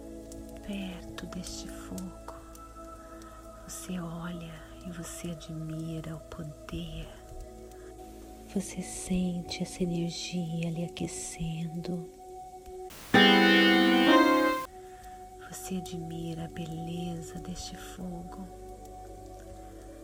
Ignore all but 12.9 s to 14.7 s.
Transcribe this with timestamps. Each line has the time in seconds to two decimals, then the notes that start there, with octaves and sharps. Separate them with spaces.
13.14 G3 B3 C4 E4 G#4 F#5 G5 A6
14.07 C#4 D#4 F4 C5